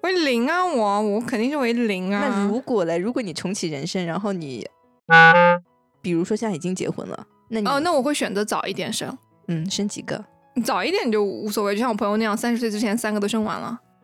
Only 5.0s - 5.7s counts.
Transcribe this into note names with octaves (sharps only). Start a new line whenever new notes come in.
E3
F3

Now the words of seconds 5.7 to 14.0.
比如说现在已经结婚了，那你哦，那我会选择早一点生，嗯，生几个？早一点就无所谓，就像我朋友那样，三十岁之前三个都生完了。